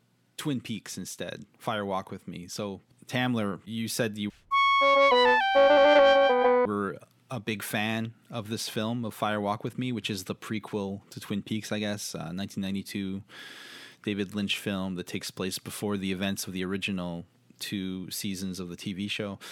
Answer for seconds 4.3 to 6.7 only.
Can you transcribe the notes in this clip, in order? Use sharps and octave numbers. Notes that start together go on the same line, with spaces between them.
C#6
C#4
C#4
B3 B5
A5
G5
C#4
D4
C#4
D4
D4
C#4
C#4
B3
B3